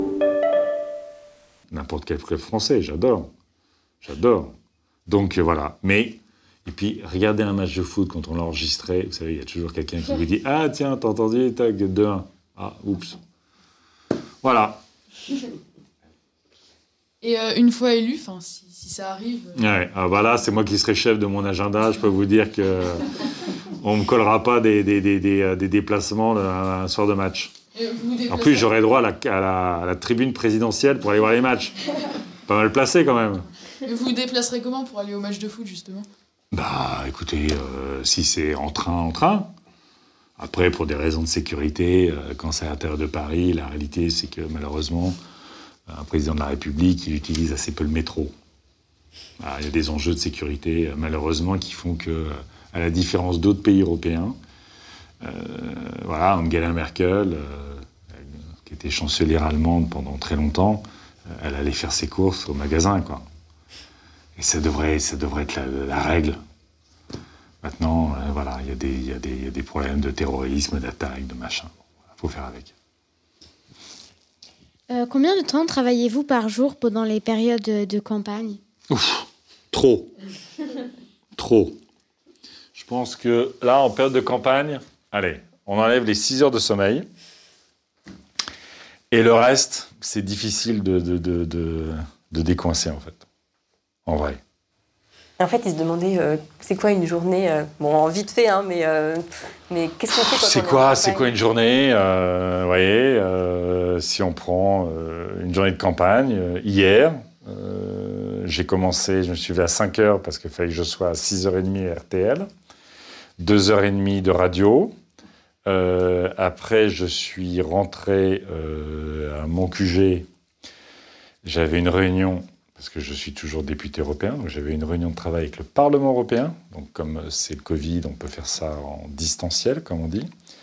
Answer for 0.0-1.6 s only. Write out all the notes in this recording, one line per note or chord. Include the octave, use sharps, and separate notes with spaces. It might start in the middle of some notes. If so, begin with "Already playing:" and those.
Already playing: D4 G4
D5
E5
D5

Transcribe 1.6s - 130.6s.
N'importe quel club français, j'adore. J'adore. Donc, voilà. Mais, et puis, regardez un match de foot quand on l'a enregistré. Vous savez, il y a toujours quelqu'un qui vous dit Ah, tiens, t'as entendu, tac, 2-1. Ah, oups. Voilà. Et euh, une fois élu, enfin, si, si ça arrive. euh, Ouais, ah bah là, c'est moi qui serai chef de mon agenda. Je peux vous dire que on me collera pas des, des, des, des, euh, déplacements un soir de match. et En plus, j'aurai droit à la, à, la, à la tribune présidentielle pour aller voir les matchs. Pas mal placé quand même. Mais vous vous déplacerez comment pour aller au match de foot, justement? Bah écoutez, euh, si c'est en train, en train. Après, pour des raisons de sécurité, euh, quand c'est à l'intérieur de Paris, la réalité, c'est que malheureusement, un président de la République, il utilise assez peu le métro. Voilà, il y a des enjeux de sécurité, euh, malheureusement, qui font que, euh, à la différence d'autres pays européens, euh, voilà, Angela Merkel, qui était chancelière allemande pendant très longtemps, elle allait faire ses courses au magasin, quoi. Et ça devrait, ça devrait être la, règle. Maintenant, voilà, il y, y a des problèmes de terrorisme, d'attaque, de machin. Il faut faire avec. Euh, combien de temps travaillez-vous par jour pendant les périodes de, campagne Trop. Trop. Je pense que là, en période de campagne, allez, on enlève les 6 heures de sommeil. Et le reste, c'est difficile de décoincer, en fait. En vrai. En fait, il se demandait euh, c'est quoi une journée euh, Bon, vite fait, hein, mais, euh, mais qu'est-ce qu'on fait C'est quoi, c'est quoi une journée euh, Vous voyez, si on prend une journée de campagne, hier, j'ai commencé, je me suis levé à 5 heures parce qu'il fallait que je sois à 6h30 à RTL, 2h30 de radio. Après, je suis rentré à mon QG. J'avais une réunion, parce que je suis toujours député européen, donc j'avais une réunion de travail avec le Parlement européen. Donc, comme c'est le Covid, on peut faire ça en distanciel, comme on dit.